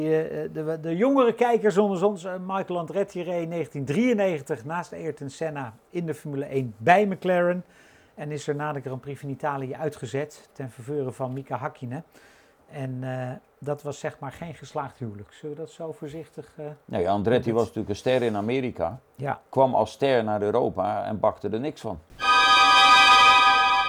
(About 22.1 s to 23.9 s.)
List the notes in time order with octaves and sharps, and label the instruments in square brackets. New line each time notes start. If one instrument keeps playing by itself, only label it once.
[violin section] G5 B5 D6 D#6 G6 G#6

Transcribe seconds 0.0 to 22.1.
Uh, de, de jongere kijkers onder ons, uh, Michael Andretti reed in 1993 naast Ayrton Senna in de Formule 1 bij McLaren. En is er na de Grand Prix van Italië uitgezet ten verveuren van Mika Hakkinen. En dat was zeg maar geen geslaagd huwelijk. Zullen we dat zo voorzichtig... Uh, nee, Andretti was natuurlijk een ster in Amerika. Ja. Kwam als ster naar Europa en bakte er niks van.